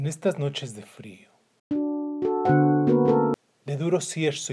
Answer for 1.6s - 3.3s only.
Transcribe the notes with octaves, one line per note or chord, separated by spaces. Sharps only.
D4 F#4
F#4 A4
D3 B3 F#4 C5 F#5
A#3 B3 F#4 A#4 B4
A3 C#4 A4 A#4